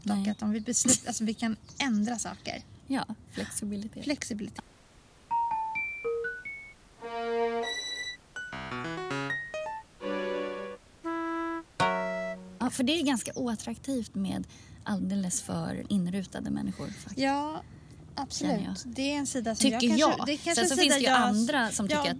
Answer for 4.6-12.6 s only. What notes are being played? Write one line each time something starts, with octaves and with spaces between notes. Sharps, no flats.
A#5
A5
D7
A#4
F#6
C#7
A#3
B6
F#6
C2
B2
E3
F#4
C#3
A#6
D#5
A5
G3 D4 F#4 B4 C#5 D5
E4
F#3 A#4 E5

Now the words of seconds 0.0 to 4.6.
Och Nej. att om vi beslutar, alltså vi kan ändra saker. Ja, flexibilitet. Flexibilitet.